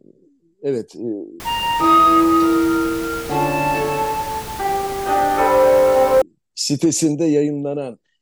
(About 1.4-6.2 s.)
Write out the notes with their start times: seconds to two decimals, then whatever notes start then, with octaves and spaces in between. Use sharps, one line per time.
1.44 A#5
1.80 E3 E4 D#6
2.40 A#4 A#5
3.29 D3 C#4 F4 A5
3.75 A4 C#5
4.59 G4
5.06 D4 G4 D#5 G5
5.36 G3 A4 C5
5.95 C4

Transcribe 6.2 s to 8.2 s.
sitesinde yayınlanan